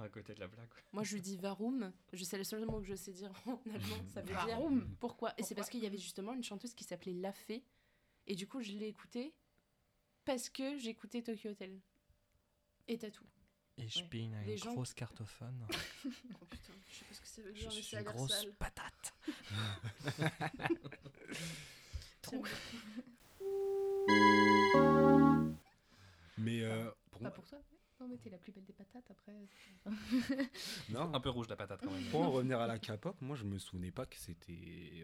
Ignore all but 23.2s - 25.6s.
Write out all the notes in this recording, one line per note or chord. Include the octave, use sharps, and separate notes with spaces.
G4
G#2 B5 G#6 C7
D#2 C#4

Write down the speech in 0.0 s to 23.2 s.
à côté de la blague. Moi, je lui dis varum. Je sais le seul mot que je sais dire en allemand. Ça veut dire Varum. pourquoi. Et c'est parce qu'il y avait justement une chanteuse qui s'appelait La Fée. Et du coup, je l'ai écoutée parce que j'écoutais Tokyo Hotel. Et t'as tout. Ich Ouais. bin gens- groß Kartoffel. Oh putain, je sais pas ce que ça veut Je dire, mais suis ça a une grosse sale. patate. Trop.